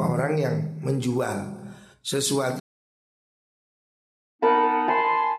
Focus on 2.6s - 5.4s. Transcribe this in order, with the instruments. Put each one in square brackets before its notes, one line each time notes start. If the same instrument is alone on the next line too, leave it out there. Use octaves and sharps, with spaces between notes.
[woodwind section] B3 D#4 F#5 [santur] A#4 A5 B5
[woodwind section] G#5 C6 [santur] A5 B5